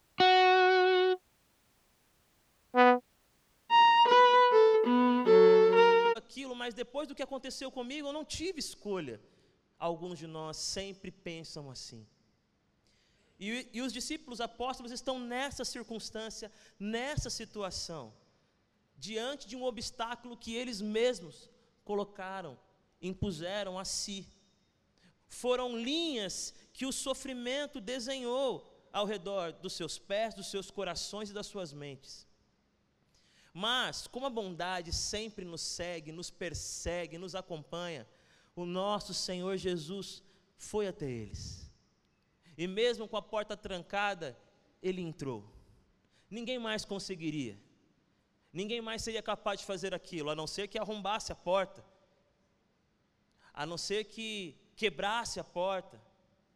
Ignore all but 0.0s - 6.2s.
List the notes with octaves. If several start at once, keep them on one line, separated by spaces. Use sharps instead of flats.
F#4
B3
A#5
B4
A4
B3
F#3 A4
A#4